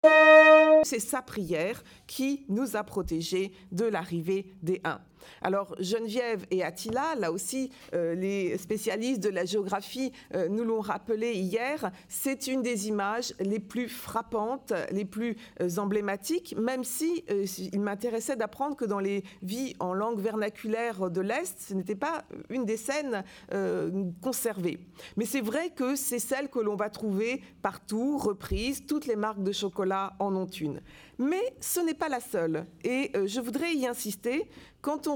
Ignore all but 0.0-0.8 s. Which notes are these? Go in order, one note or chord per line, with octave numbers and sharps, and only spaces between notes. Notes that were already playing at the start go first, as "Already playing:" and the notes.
D#4 D#5